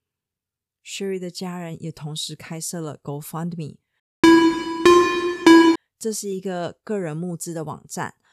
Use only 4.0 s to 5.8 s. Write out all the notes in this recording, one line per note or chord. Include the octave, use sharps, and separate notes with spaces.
E4
F4
E4